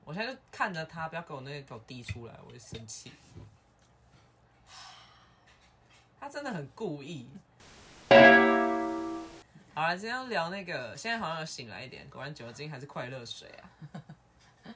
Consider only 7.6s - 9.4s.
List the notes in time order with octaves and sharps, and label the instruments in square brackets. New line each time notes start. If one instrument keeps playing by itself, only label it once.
[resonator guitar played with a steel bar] A#3 E4 G4 C#5 E5 F#5